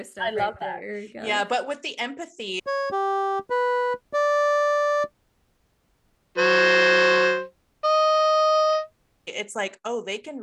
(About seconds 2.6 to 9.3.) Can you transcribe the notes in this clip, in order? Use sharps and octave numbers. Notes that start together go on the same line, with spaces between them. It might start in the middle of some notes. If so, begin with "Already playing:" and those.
C#5
G4
B4
D5
F#3 C5
D#5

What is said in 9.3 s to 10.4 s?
it's like, oh, they can